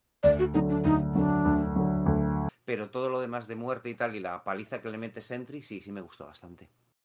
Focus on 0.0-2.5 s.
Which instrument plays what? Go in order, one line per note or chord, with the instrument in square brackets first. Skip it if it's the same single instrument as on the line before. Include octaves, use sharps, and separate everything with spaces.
[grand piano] D2 [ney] D5
[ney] F#4
[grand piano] D3 F#3 [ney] D#4
[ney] D4
[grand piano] D2 [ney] D#4
[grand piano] D3 F#3 [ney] D4
[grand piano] D2
D3 F#3
D2